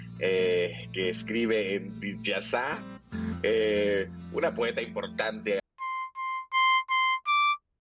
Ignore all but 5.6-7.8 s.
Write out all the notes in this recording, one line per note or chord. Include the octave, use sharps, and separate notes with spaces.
C6
C6
C6
C6
D6